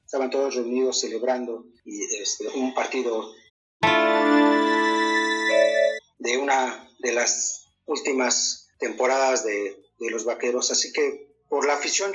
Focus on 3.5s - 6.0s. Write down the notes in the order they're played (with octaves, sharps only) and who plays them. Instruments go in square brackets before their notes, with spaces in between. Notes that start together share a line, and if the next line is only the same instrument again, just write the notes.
[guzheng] A3 F4 [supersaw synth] D4 A6 [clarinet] E4
[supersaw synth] A6 B6
[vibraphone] C#5 D5 E5